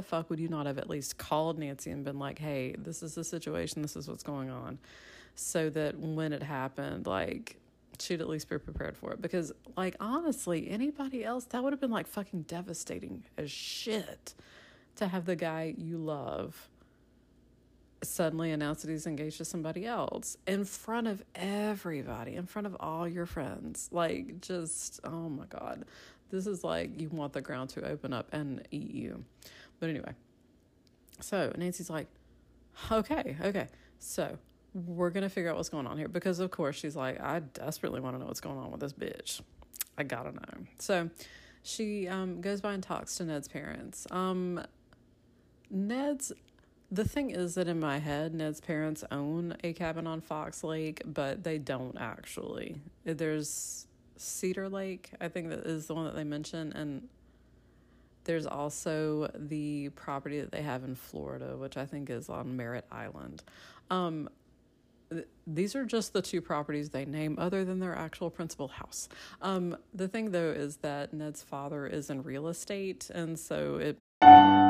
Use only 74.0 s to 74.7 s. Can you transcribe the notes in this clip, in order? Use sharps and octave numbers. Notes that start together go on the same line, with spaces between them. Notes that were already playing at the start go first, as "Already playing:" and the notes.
G2 F#5 A5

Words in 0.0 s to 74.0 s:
fuck would you not have at least called nancy and been like hey this is the situation. This is what's going on so that when it happened like she'd at least be prepared for it. Because like honestly anybody else that would have been like fucking devastating as shit to have the guy you love suddenly announce that he's engaged to somebody else in front of everybody, in front of all your friends. Like, just, oh my God. This is like you want the ground to open up and eat you. But anyway, so Nancy's like, okay, okay. So we're going to figure out what's going on here because, of course, she's like, I desperately want to know what's going on with this bitch. I gotta know. So she um, goes by and talks to Ned's parents. Um, Ned's the thing is that in my head, Ned's parents own a cabin on Fox Lake, but they don't actually. There's Cedar Lake, I think that is the one that they mention, and there's also the property that they have in Florida, which I think is on Merritt Island. Um, these are just the two properties they name other than their actual principal house. Um, the thing though is that Ned's father is in real estate and so it